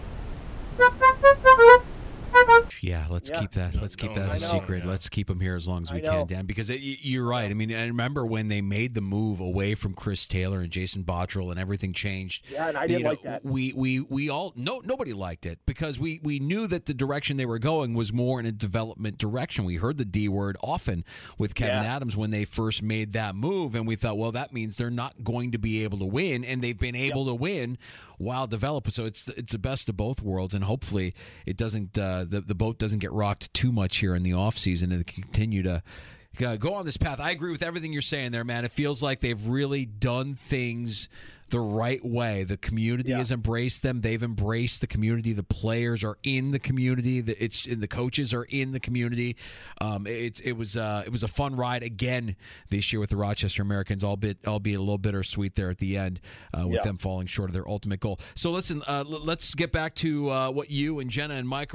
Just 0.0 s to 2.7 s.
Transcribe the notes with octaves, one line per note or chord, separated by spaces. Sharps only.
B4
C5
C#5
C5
A#4
B4
B4
A#4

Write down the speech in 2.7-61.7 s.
Yeah, let's Yeah. keep that. Let's keep that I a know. secret. Let's keep them here as long as we can, Dan. Because it, you're right. I mean, I remember when they made the move away from Chris Taylor and Jason Botterill, and everything changed. Yeah, and I didn't You know, like that. We we we all no nobody liked it because we we knew that the direction they were going was more in a development direction. We heard the D word often with Kevyn Yeah. Adams when they first made that move, and we thought, well, that means they're not going to be able to win, and they've been able to win while developing. So it's it's the best of both worlds, and hopefully it doesn't uh, the the boat doesn't get rocked too much here in the off season and continue to. uh, Go on this path. I agree with everything you're saying there, man. It feels like they've really done things the right way. The community has embraced them. They've embraced the community. The players are in the community. The, it's the coaches are in the community. Um, it's it was uh, it was a fun ride again this year with the Rochester Americans, albeit albeit a little bittersweet there at the end uh, with Yeah. them falling short of their ultimate goal. So listen, uh, l- let's get back to uh, what you and Jenna and Mike